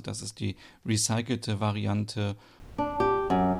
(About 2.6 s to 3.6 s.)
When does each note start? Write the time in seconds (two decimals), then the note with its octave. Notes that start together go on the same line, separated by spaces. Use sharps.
2.78 D4
3.00 G4
3.30 F#2